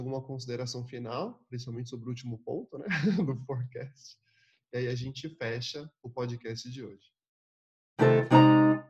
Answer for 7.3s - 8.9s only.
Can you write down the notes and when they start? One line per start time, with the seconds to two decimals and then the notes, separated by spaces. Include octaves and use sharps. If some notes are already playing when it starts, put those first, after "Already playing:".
7.99 C3 D#3 A3 E4 F4 A4
8.30 C3 G#3 D#4 A4 D5 A#5